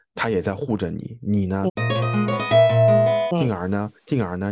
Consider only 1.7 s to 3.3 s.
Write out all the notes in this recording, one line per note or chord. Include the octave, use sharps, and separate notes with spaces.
A#2 D#5
C#5
A#2
D#5
G#3
B3 C#5
D#5
A#2 E5
A#2
G#3
B3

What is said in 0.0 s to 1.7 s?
他也在护着你，你呢？